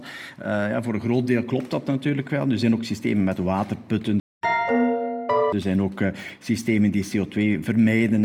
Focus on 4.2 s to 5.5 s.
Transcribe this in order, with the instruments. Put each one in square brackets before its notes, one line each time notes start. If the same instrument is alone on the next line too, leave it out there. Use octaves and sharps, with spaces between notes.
[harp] F5 A#6 [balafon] A#5
[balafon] B3 A#4 C#5
[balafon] A4 D6 [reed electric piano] D5 B5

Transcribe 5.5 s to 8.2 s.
Er zijn ook uh, systemen die CO2 vermijden.